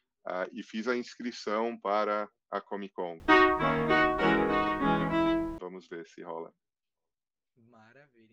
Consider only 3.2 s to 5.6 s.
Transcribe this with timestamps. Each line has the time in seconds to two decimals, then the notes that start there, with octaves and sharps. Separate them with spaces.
3.29 D#4 F#4
3.58 D#3 A#3 C#4 E4
3.88 D#4 F#4
4.18 E3 G#3 C#4 F#4 A#4
4.49 D#4 F#4
4.80 E3 G#3 C#4
5.09 E4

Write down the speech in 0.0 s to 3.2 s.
uh, e fiz a inscrição para a Comic Con.